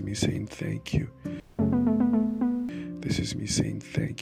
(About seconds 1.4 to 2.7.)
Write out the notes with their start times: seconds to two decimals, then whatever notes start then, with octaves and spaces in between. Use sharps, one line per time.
1.59 F#2 C#3 F#3 A3
1.72 B3
1.87 A3
2.00 B3
2.13 A3
2.41 B3